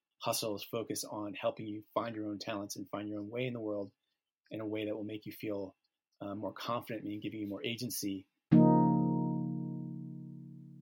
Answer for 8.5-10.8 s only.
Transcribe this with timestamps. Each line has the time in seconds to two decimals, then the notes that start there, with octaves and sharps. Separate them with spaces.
8.52 C#3 F3 A#3 D#4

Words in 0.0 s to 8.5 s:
hustle is focused on helping you find your own talents and find your own way in the world in a way that will make you feel uh, more confident, meaning giving you more agency,